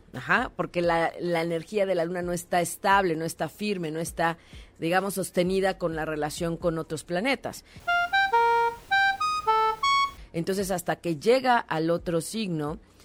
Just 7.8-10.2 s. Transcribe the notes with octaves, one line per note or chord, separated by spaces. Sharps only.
F5
G5
A#4
G5
D#6
A4
C#6